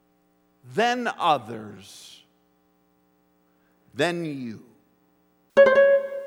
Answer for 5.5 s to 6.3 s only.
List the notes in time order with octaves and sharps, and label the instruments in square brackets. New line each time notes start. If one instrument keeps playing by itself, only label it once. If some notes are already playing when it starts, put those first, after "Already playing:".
[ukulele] C#5
C5
C#5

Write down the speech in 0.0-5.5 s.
then others, then you.